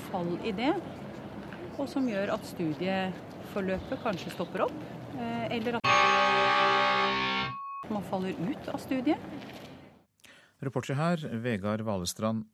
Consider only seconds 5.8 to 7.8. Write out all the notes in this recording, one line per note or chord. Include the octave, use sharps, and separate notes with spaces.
C3 G3 G4 G#4 D5 C#6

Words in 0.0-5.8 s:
fall i det. Og som gjør at studieforløpet kanskje stopper opp, uh, eller